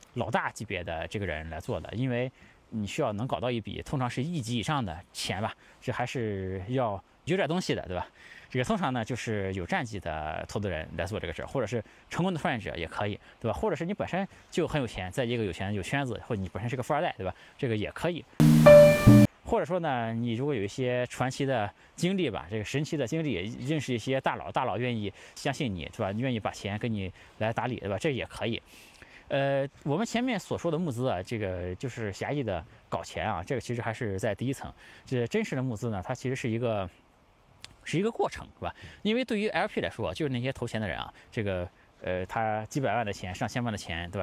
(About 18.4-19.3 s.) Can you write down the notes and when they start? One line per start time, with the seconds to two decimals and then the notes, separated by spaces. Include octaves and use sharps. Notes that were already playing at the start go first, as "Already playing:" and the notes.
Already playing: D#3 A#3 D4
18.66 D5
19.06 A#2 G#3 D4